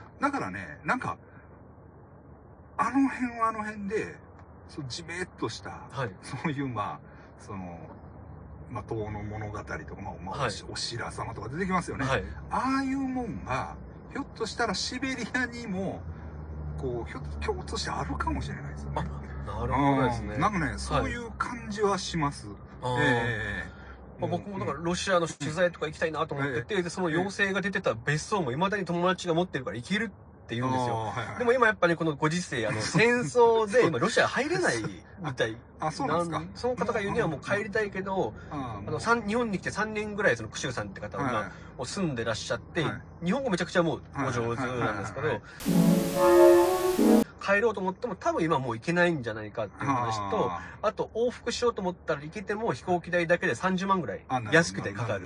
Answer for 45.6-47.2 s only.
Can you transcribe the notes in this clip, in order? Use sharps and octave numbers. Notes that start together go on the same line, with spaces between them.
E3 F3 G3 A3 C#4
F4 C#5 D#5 A5
F#4
A3 B3 C#4 D#4 G#4 A#4